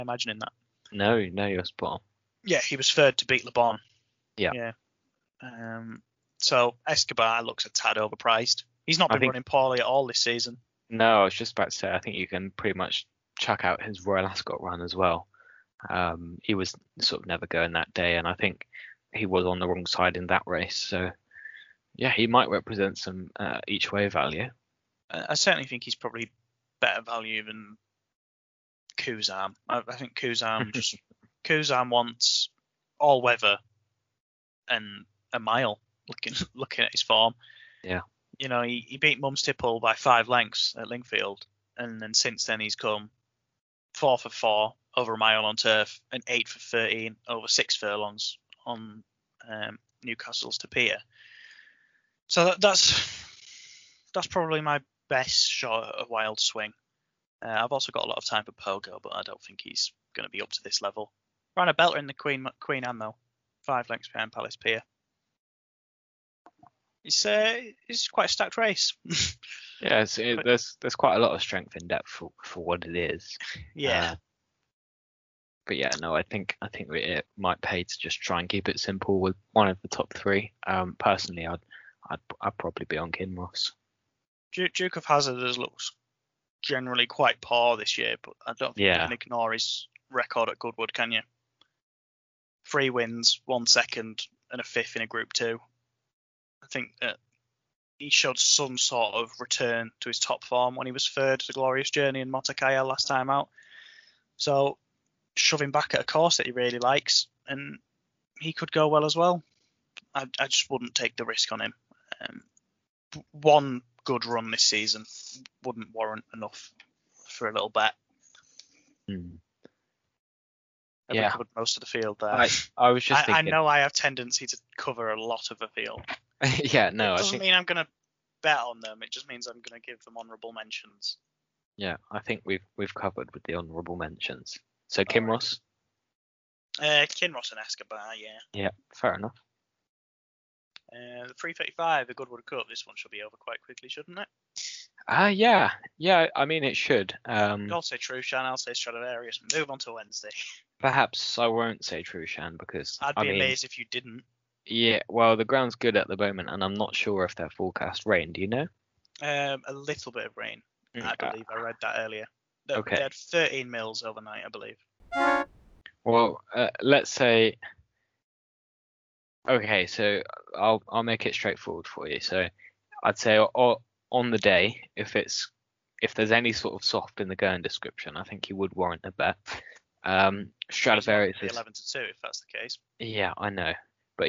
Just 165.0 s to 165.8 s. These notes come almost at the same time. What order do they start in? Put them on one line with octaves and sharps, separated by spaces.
F5 C#4 F4 D4 C#5